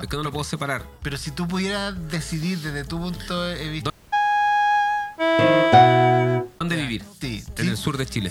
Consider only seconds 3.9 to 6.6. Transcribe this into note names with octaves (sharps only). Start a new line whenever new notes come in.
G#5
E4
D#3 F3 D#4
B2 F#5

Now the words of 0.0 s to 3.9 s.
Es que no lo puedo separar. Pero si tú pudieras decidir desde tu punto de vista.